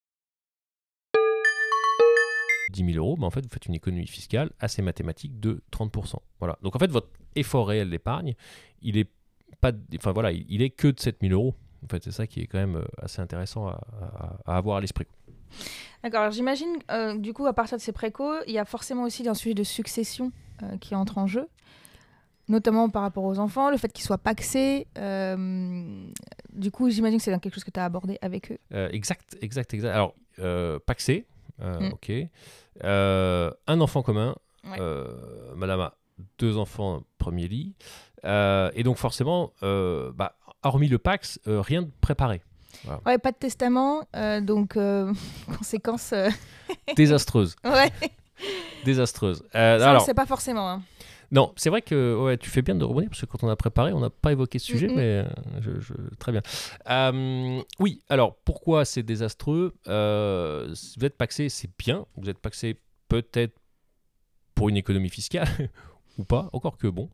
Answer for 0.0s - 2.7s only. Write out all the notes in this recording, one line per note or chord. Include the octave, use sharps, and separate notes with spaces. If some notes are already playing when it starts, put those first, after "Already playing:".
A4
A6
C#6
C#6
A#4
A6
C7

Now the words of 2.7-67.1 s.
de 10 000 euros, bah, en fait, vous faites une économie fiscale assez mathématique de 30%. Voilà. Donc en fait, votre effort réel d'épargne, il est pas, enfin voilà, il, il est que de 7 000 euros. En fait, c'est ça qui est quand même euh, assez intéressant à, à- à avoir à l'esprit. D'accord, j'imagine, euh, du coup, à partir de ces précaux, il y a forcément aussi un sujet de succession euh, qui entre en jeu, notamment par rapport aux enfants, le fait qu'ils soient paxés. euh, du coup, j'imagine que c'est quelque chose que tu as abordé avec eux. Exact, exact, exact. Alors, paxé, Mm. ok. Un enfant commun, Ouais. madame a deux enfants, premier lit. Euh, et donc, forcément, euh, bah, hormis le pax, euh, rien de préparé. Ouais, pas de testament, donc conséquence. Désastreuse, ouais, désastreuse. Ça, alors, sait pas forcément. hein. non, c'est vrai que ouais, tu fais bien de rebondir parce que quand on a préparé, on n'a pas évoqué ce sujet, mais je, je- très bien. Euh, oui, alors pourquoi c'est désastreux? Euh, Vous êtes paxé, c'est bien. Vous êtes paxé peut-être pour une économie fiscale ou pas, encore que bon.